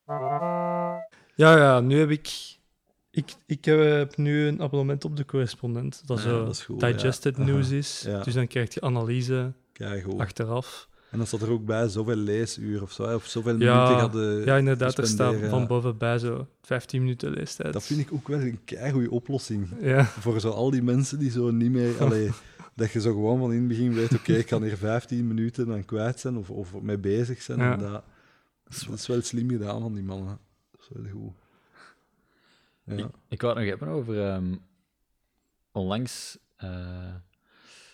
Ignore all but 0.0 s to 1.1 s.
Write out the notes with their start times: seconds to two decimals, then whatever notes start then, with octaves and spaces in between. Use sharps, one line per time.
0.09 D3 E5
0.19 C3
0.24 F5
0.29 D3
0.39 F3 E5